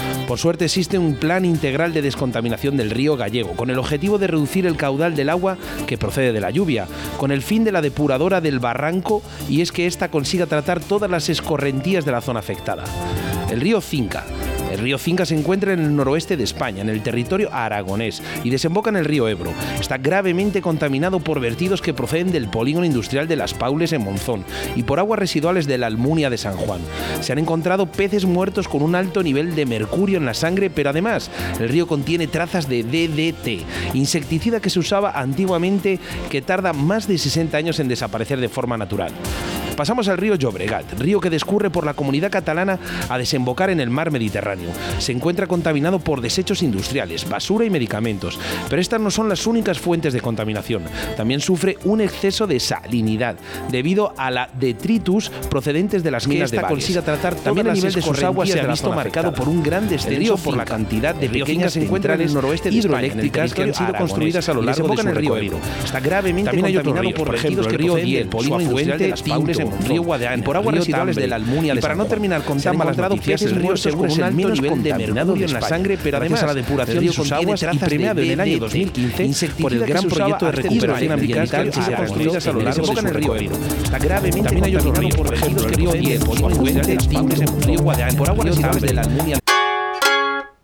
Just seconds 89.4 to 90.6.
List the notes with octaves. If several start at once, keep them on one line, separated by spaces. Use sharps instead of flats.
F#4 G#4 D5
C#4 G#4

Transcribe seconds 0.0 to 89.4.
Por suerte existe un plan integral de descontaminación del río gallego, con el objetivo de reducir el caudal del agua que procede de la lluvia, con el fin de la depuradora del barranco y es que ésta consiga tratar todas las escorrentías de la zona afectada. El río Cinca el río Cinca se encuentra en el noroeste de España, en el territorio aragonés, y desemboca en el río Ebro. Está gravemente contaminado por vertidos que proceden del polígono industrial de Las Paules en Monzón y por aguas residuales de la Almunia de San Juan. Se han encontrado peces muertos con un alto nivel de mercurio en la sangre, pero además el río contiene trazas de DDT, insecticida que se usaba antiguamente que tarda más de 60 años en desaparecer de forma natural. Pasamos al río Llobregat, río que discurre por la comunidad catalana a desembocar en el mar Mediterráneo. Se encuentra contaminado por desechos industriales, basura y medicamentos, pero estas no son las únicas fuentes de contaminación. También sufre un exceso de salinidad debido a la detritus procedentes de las minas de consiga tratar también a nivel de sus aguas se ha visto marcado por un gran descenso por la cantidad de pequeñas el noroeste de hidroeléctricas que han sido construidas a lo largo de su el río Ebro. Está gravemente también contaminado por ejemplo, el río Diel, polígono industrial de las Paules río Guadeán, por aguas residuales de la Almunia. Y para no terminar con tan malas noticias, el río seguro es el menos contaminado en la sangre, pero además a la depuración de sus aguas y premiado en el año 2015 por el gran proyecto de recuperación ambiental que se ha construido a lo largo de río Ebro. Está gravemente también hay otros ríos, por ejemplo, el río industrial de las Paules, el río Guadeán, por aguas residuales de la Almunia.